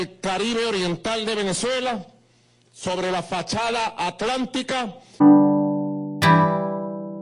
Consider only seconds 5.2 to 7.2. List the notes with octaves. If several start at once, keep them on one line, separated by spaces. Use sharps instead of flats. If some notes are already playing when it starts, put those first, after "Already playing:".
Already playing: D3 G3 B3 D4
E3 G3 E4 G4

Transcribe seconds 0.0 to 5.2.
el Caribe Oriental de Venezuela, sobre la fachada atlántica,